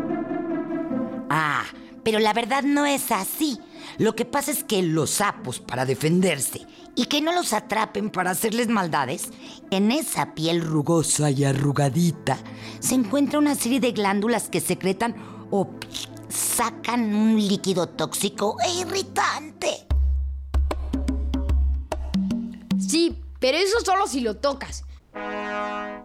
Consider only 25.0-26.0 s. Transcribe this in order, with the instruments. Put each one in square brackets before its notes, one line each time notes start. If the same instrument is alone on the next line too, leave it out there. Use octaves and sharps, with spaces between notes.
[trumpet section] G#3 [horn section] B3 D#4